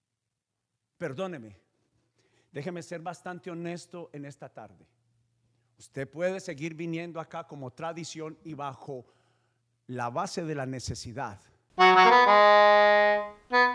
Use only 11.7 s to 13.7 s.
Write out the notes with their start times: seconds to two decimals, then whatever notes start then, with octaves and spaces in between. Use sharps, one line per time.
11.79 F#3 F#4
11.96 F#3 F#4
12.05 A#3
12.11 B3
12.27 G#3
13.53 B3